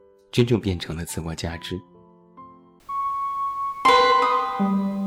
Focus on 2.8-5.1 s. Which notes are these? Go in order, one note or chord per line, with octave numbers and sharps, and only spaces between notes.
C#6
B4 G5 C6
D#6
G3